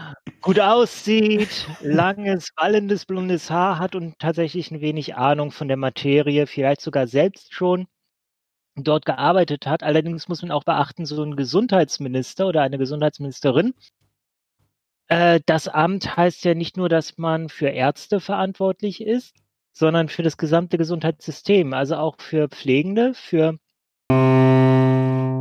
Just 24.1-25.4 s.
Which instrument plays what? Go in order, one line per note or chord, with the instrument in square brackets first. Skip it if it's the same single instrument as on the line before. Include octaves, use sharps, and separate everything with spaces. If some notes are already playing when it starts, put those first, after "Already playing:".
Already playing: [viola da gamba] C3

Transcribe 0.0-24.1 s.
gut aussieht, langes, wallendes, blondes Haar hat und tatsächlich ein wenig Ahnung von der Materie, vielleicht sogar selbst schon dort gearbeitet hat. Allerdings muss man auch beachten, so ein Gesundheitsminister oder eine Gesundheitsministerin, äh, das Amt heißt ja nicht nur, dass man für Ärzte verantwortlich ist, sondern für das gesamte Gesundheitssystem, also auch für Pflegende, für